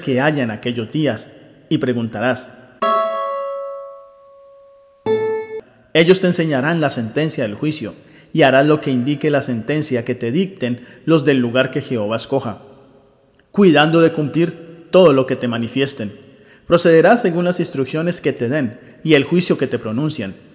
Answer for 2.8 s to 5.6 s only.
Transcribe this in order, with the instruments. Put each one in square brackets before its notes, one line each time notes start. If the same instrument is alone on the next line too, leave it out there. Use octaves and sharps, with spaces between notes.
[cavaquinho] C#5 E5
[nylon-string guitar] A4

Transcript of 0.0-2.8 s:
que haya en aquellos días, y preguntarás.